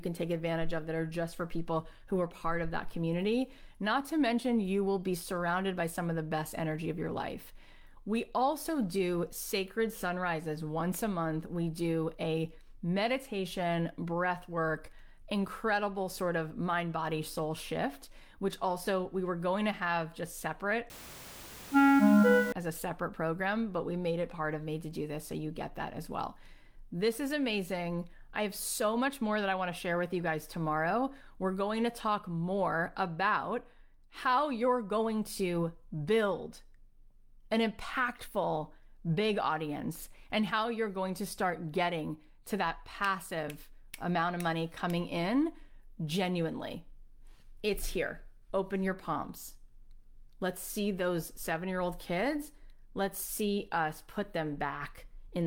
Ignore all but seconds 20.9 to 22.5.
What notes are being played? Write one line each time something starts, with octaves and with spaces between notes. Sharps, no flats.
C#4
G#3
B4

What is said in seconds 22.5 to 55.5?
as a separate program but we made it part of made to do this so you get that as well. This is amazing. I have so much more that i want to share with you guys tomorrow. We're going to talk more about how you're going to build an impactful big audience and how you're going to start getting to that passive amount of money coming in genuinely. It's here. Open your palms. Let's see those seven year old kids. Let's see us put them back in